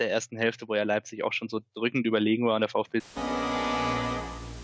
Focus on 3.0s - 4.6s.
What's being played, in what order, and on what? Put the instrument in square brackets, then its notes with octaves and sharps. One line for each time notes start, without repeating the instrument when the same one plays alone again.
[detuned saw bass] A#1 [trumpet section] G#3 A#3 D4 [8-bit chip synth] B3 D#5 B5 [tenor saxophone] C#4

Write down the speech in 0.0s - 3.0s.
der ersten Hälfte, wo ja Leipzig auch schon so drückend überlegen war und der VfB